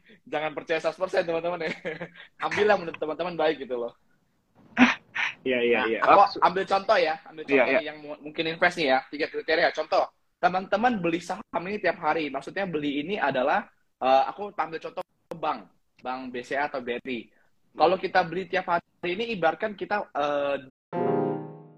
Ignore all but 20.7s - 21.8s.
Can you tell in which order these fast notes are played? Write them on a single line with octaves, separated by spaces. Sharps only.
F3 B2 G#3 G3 D#3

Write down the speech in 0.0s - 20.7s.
jangan percaya 100% teman-teman ya. Ambillah menurut teman-teman baik gitu loh. Iya iya Nah, iya. aku ambil contoh ya, ambil contoh Iya, nih yang mu- mungkin invest nih ya, tiga kriteria. Contoh, teman-teman beli saham ini tiap hari. Maksudnya beli ini adalah, eh, aku ambil contoh bank, bank BCA atau BRI. Kalau kita beli tiap hari ini, ibaratkan kita eh,